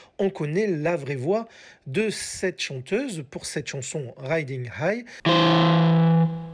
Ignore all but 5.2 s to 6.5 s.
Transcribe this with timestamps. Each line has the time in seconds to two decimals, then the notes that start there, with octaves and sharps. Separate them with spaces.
5.26 E3 C5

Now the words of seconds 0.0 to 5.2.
on connaît la vraie voix de cette chanteuse pour cette chanson Riding High.